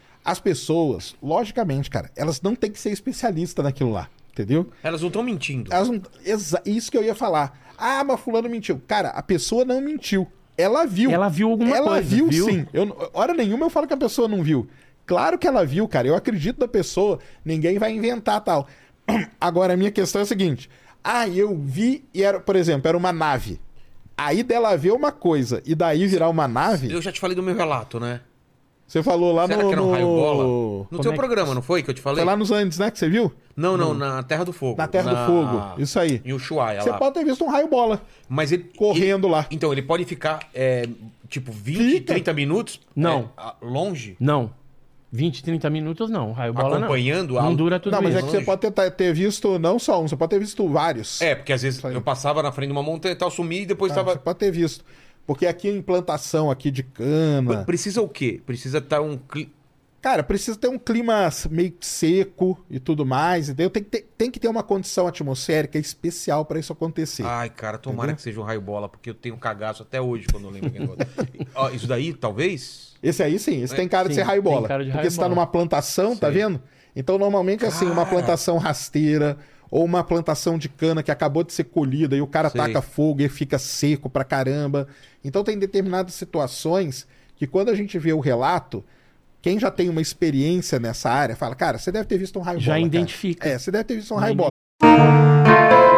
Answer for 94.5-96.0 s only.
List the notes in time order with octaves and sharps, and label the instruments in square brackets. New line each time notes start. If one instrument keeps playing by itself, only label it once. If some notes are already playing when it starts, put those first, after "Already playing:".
[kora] A#3 [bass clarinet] D#4
[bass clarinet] D3
[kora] A3 D#4 F4
[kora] E4 [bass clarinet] C5